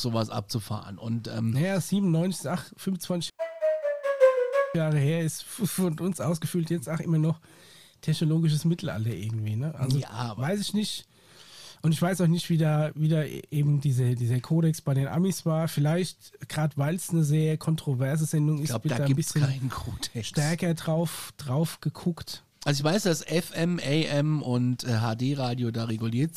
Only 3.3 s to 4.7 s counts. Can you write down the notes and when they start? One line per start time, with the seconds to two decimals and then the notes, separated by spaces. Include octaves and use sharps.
3.39 E5
3.61 D#5
3.82 D5
4.04 C#5
4.20 C5
4.36 B4
4.53 C#5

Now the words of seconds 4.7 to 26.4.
Jahre her ist von uns ausgefüllt jetzt auch immer noch technologisches Mittelalter irgendwie. Ne? Also Ja, weiß ich nicht. Und ich weiß auch nicht, wie da, wie da eben diese, dieser Kodex bei den Amis war. Vielleicht, gerade weil es eine sehr kontroverse Sendung ist, glaube, wird da ein bisschen stärker drauf, drauf geguckt. Also ich weiß, dass FM, AM und äh, HD-Radio da reguliert